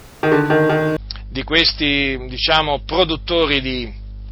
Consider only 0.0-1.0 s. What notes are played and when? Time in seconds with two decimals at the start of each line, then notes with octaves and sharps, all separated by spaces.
0.23 D#3
0.32 D3
0.50 D#3
0.69 D#3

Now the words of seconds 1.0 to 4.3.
di questi, diciamo, produttori di,